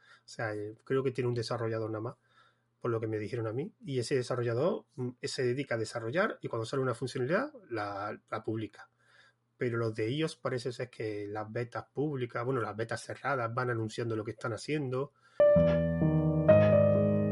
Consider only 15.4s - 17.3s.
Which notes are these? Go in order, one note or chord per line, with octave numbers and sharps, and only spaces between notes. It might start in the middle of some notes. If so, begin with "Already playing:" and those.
Already playing: D5
E2
D#3
G#2 D#5
D5
G#3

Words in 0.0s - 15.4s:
O sea, eh, creo que tiene un desarrollador nada más, por lo que me dijeron a mí. Y ese desarrollador mm, se dedica a desarrollar y cuando sale una funcionalidad la, la publica pero los de iOS parece ser que las betas públicas, bueno, las betas cerradas van anunciando lo que están haciendo.